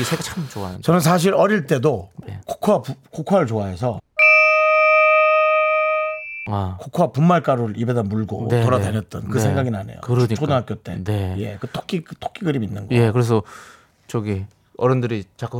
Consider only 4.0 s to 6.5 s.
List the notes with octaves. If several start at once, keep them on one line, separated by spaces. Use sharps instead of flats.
D#5 D7 E7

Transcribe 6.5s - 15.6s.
아. 코코아 분말 가루를 입에다 물고 네, 돌아다녔던 네. 그 네. 생각이 나네요. 그러니까. 초등학교 때. 네. 예, 그 토끼 그 토끼 그림 있는 거. 예, 그래서 저기 어른들이 자꾸